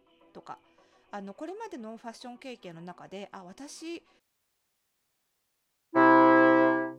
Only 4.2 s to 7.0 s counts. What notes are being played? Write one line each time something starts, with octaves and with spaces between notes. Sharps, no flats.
C3 E4